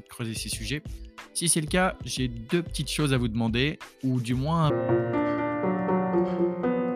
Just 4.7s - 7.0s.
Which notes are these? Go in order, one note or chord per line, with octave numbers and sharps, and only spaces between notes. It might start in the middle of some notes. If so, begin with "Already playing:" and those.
Already playing: A#2 C4
A#2
D4
D4
F#3
F#3
F3
F3
B3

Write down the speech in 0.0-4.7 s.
de creuser ces sujets. Si c'est le cas, j'ai deux petites choses à vous demander ou du moins à